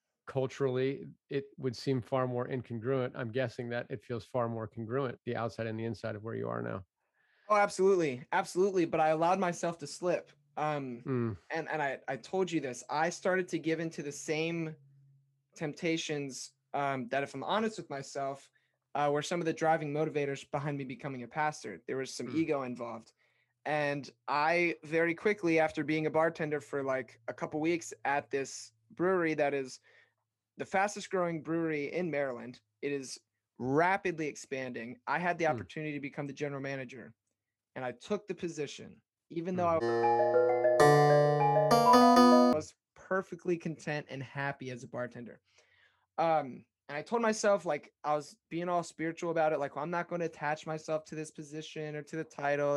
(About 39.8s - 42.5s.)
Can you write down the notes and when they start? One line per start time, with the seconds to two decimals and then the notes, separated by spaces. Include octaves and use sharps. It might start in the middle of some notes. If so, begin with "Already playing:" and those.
Already playing: A#2
39.89 A#4
40.03 G#5
40.19 D#5
40.34 B4
40.49 F#5
40.64 D#5
40.80 D3 F#4
40.95 F#5
41.10 D5
41.25 A#4
41.40 G#5
41.56 D#5
41.71 A#3 B4
41.86 B5
41.93 B3
42.01 F5
42.16 B3 F4
42.32 D#5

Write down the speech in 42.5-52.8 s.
was perfectly content and happy as a bartender. Um, and I told myself like I was being all spiritual about it, like well, I'm not going to attach myself to this position or to the title.